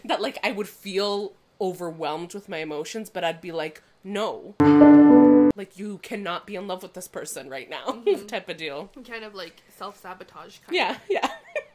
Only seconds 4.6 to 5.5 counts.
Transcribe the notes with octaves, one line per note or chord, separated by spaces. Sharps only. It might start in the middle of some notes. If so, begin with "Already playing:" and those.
Already playing: D3
D4
B3